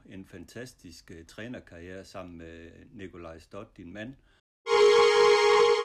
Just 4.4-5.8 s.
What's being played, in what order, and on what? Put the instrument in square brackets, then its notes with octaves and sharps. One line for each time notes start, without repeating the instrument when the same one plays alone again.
[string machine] G#4 A#4 C6 C#6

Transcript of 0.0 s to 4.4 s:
En fantastisk øh, trænerkarriere sammen med øh, Nikolaj Stott, din mand